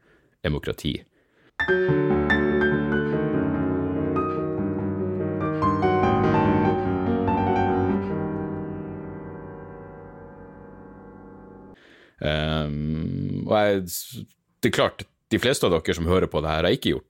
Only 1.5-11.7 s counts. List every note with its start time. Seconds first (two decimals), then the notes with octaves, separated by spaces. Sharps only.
1.60 A6
1.68 F#3 G6
1.88 D3
2.10 D2
2.30 D2 A6
2.50 F#3
2.61 G6
2.71 D3
2.92 A3 F#6
3.12 D#3
3.33 F#2
3.54 F#2
3.75 A3
3.96 D#3
4.16 F#3 D#6
4.37 D#3
4.58 G2
4.78 G2
4.99 F#3
5.20 D#3
5.41 D#3 D6
5.62 G2 C6
5.82 F#3 F#5
6.03 A1 G5
6.24 D#3
6.34 A5
6.44 G2
6.65 F#3 G5
6.85 F#2
7.06 A#3
7.27 G1 A5
7.37 G5
7.47 F#3 F#5
7.56 G5
7.68 F#2
7.89 G3
8.10 D#3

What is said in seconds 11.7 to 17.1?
Um, og jeg, det er klart, de fleste av dere som hører på det her, har ikke gjort